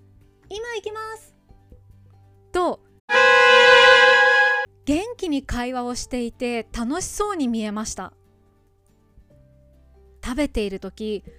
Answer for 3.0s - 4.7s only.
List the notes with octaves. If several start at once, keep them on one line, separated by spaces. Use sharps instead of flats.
B4 C5 G#5